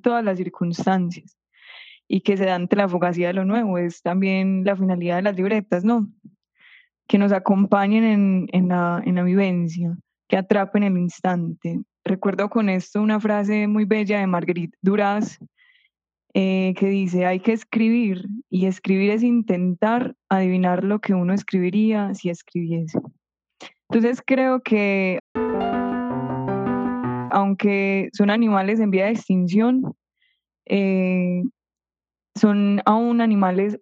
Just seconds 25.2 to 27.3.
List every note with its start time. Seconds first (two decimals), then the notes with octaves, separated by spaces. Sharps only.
25.35 B3 A4
25.49 A4
25.54 G3
25.60 F5
25.73 B3
25.92 B3
26.10 C3
26.30 C3
26.48 G3 G5
26.66 B3
26.85 B3
27.03 B2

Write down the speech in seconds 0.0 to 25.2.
todas las circunstancias y que se dan ante la fugacidad de lo nuevo. Es también la finalidad de las libretas, ¿no? Que nos acompañen en, en, la, en la vivencia, que atrapen el instante. recuerdo con esto una frase muy bella de Marguerite Duras eh, que dice, hay que escribir y escribir es intentar adivinar lo que uno escribiría si escribiese. Entonces creo que